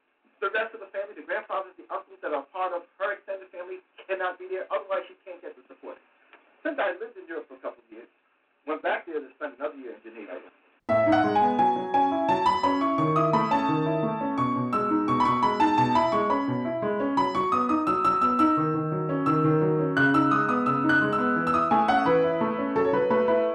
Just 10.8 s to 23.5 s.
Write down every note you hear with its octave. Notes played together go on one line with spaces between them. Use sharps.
A2 E5
D#4
F#5
G#3
G#5
B3
F#3 G#5
F#3
C#4 G#5
E4
F#3 A5
F#3 B5
C#4 B5
E4 C#6
D#3 C#6
E4 D#6
A3 B5
C#4 A5
D#3
E4
A3
C#4
B2 C#6
B2
G#3 E6
D#4
B2 C#6
B5
B2 C#6
G#3 B5
D#4 A5
B2 A5
E4 B5
G#3 C#6
C#4 B5
B2
E4
G#3
C#4
F#3 B5
F#3 C#6
B3 D#6
D#4 D#6
F#3 E6
F#3 E6
B3 E6
D#4 E6
D#3
D#3
F#3
C#4
D#3 E6
D#3
F#3
C#4
C#3 F#6
D#4 E6
G#3 D#6
B3 D#6
C#3 E6
D#4
F#6
G#3
E6
B3
E3
E6
E4 D#6
A3 G#5
C#4 F#5
E3 B4
E4
A3
C#4
F#3 A4
C#5
F#3 B4
A3 B4
E4 B4